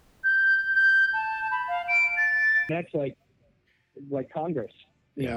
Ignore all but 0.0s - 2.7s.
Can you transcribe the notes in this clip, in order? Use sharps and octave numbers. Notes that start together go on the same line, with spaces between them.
G6
G6
A5
B5
F5
D7
A6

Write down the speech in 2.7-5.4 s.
that's like like Congress. You Yeah.